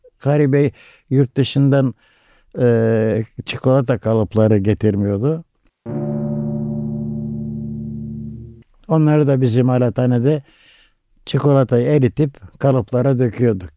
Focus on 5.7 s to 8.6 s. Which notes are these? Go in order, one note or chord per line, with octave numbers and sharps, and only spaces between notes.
D2 A#2